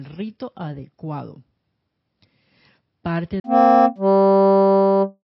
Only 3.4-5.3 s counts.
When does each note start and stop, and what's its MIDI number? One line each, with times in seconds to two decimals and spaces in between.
3.47 3.85 58
3.47 3.85 60
3.98 5.02 55